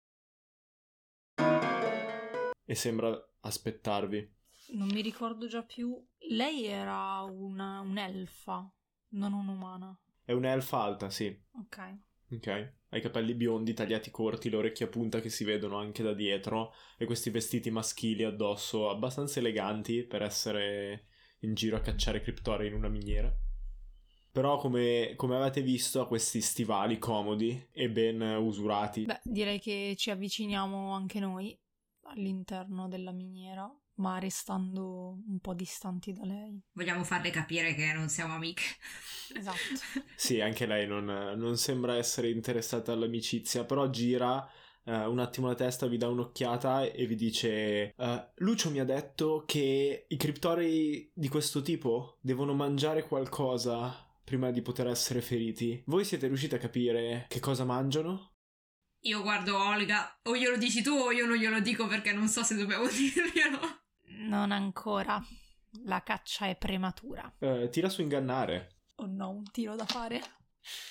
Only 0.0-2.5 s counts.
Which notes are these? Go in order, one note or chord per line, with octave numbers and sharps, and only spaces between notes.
D#3 B3 D#4 E4 C#5
F#3 A#3 C4
A3 C#5
A#3
B4